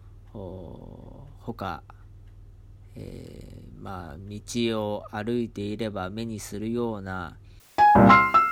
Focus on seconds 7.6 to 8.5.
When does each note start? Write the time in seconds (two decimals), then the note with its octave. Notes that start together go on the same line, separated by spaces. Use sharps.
7.78 G#5
7.95 C2 A#2
8.09 C6 E6 F6 C7
8.34 E6